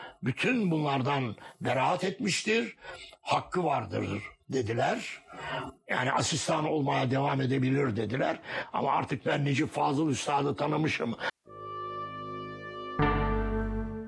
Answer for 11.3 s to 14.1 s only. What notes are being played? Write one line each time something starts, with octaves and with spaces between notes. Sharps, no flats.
G#1 D5
G1 D3 A3 D4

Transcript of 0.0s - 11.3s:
bütün bunlardan beraat etmiştir. Hakkı vardır dediler. Yani asistan olmaya devam edebilir dediler. Ama artık ben Necip Fazıl Üstad'ı tanımışım.